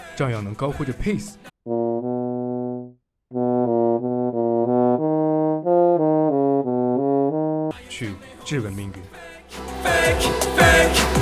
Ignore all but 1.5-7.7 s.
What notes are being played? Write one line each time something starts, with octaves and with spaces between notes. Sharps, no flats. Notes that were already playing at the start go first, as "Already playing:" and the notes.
A#2
B2
B2
A#2
B2
A#2
B2
D#3
F3
D#3
C#3
B2
C#3
D#3